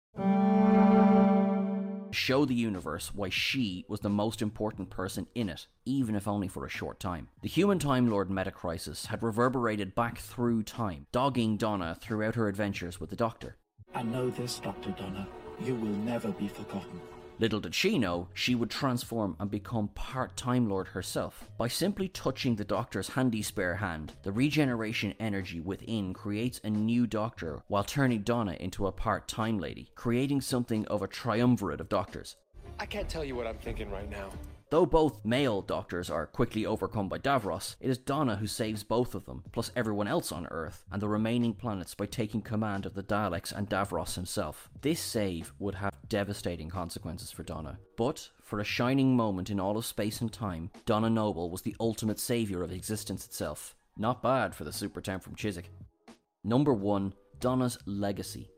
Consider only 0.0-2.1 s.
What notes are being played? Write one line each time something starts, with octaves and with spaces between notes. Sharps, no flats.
G3 A3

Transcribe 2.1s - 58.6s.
show the universe why she was the most important person in it, even if only for a short time. The human Time Lord meta crisis had reverberated back through time, dogging Donna throughout her adventures with the Doctor. I know this, Dr. Donna. You will never be forgotten. Little did she know, she would transform and become part Time Lord herself. By simply touching the Doctor's handy spare hand, the regeneration energy within creates a new Doctor while turning Donna into a part Time Lady, creating something of a triumvirate of Doctors. I can't tell you what I'm thinking right now. Though both male doctors are quickly overcome by Davros, it is Donna who saves both of them, plus everyone else on Earth and the remaining planets by taking command of the Daleks and Davros himself. This save would have devastating consequences for Donna, but for a shining moment in all of space and time, Donna Noble was the ultimate savior of existence itself. Not bad for the Super Temp from Chiswick. Number 1 Donna's Legacy